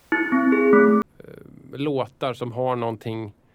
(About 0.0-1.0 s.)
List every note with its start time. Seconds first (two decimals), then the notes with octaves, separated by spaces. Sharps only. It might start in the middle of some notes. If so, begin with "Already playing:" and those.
0.12 E4
0.32 C4
0.52 G#4
0.73 A3